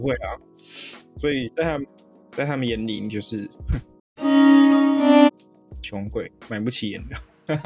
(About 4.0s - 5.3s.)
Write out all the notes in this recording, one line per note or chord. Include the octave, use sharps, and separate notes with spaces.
C#4 D#4
C4 D4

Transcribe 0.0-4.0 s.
会啊，所以在他们在他们眼里你就是